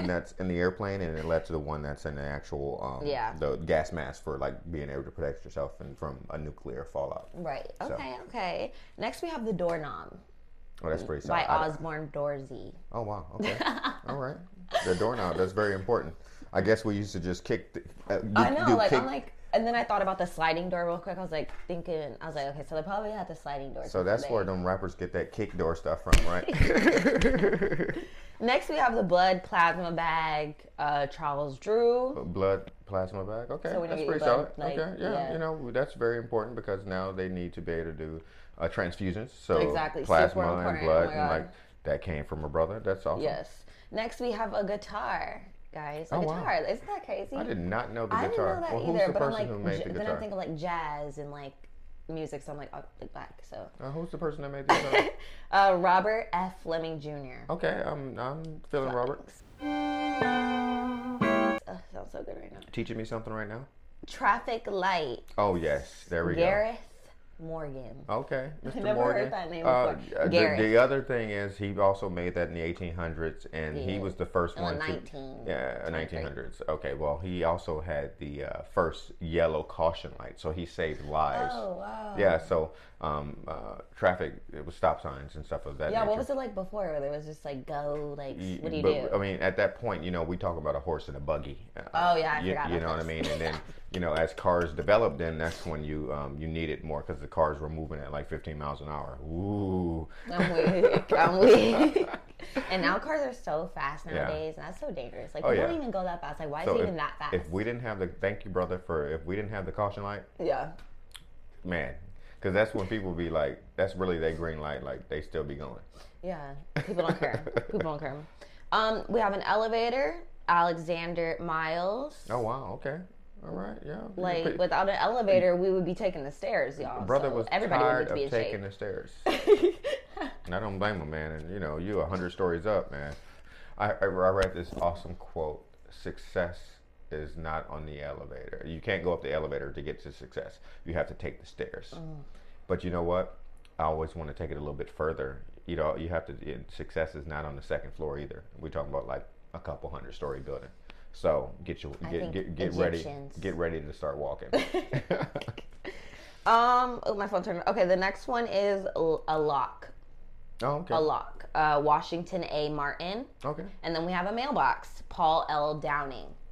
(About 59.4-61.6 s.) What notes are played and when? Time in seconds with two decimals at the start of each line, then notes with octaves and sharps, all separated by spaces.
59.61 D4 C5 G5
60.21 B3 A4 F#5
61.21 G#3 A#3 E4 G4 C#5 G5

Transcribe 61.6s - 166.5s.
Uh, sounds so good right now. Teaching me something right now. Traffic light. Oh yes, there we go. Garrett Morgan. Okay, Mr. never Morgan. heard that name Uh, before. the, the other thing is he also made that in the 1800s, and he was the first In one the to yeah, uh, 23. 1900s. Okay, well he also had the uh, first yellow caution light, so he saved lives. Oh wow. Yeah, so um, uh, traffic it was stop signs and stuff of that. Yeah, nature. what was it like before? Where there was just like go, like what do you But, do? I mean, at that point, you know, we talk about a horse and a buggy. Uh, Oh, yeah, I you, forgot you know what I mean. And then, you know, as cars developed, then that's when you um, you needed more because the cars were moving at like 15 miles an hour. Ooh. I'm weak. I'm weak. and now cars are so fast nowadays, and that's so dangerous. Like Oh, people yeah. don't even go that fast. Like why So is it if, even that fast? if we didn't have the thank you, brother, for if we didn't have the caution light, yeah. man, because that's when people be like, that's really their green light. Like they still be going. Yeah. People don't care. People don't care. Um, we have an elevator. Alexander Miles. Oh wow, okay, all right, yeah. Like without an elevator, we would be taking the stairs, y'all. brother So was everybody tired would be of taking shape. the stairs. and I don't blame him, man. And you know, you a hundred stories up, man. I, I I read this awesome quote: "Success is not on the elevator. You can't go up the elevator to get to success. You have to take the stairs." Mm. But you know what? I always want to take it a little bit further. You know, you have to. Success is not on the second floor either. We're talking about like a couple hundred story building. So get your get get, get ready get ready to start walking. Um, oh, my phone turned. Okay, the next one is a lock. oh, okay. A lock. Uh, Washington A. Martin. Okay. And then we have a mailbox, Paul L. Downing.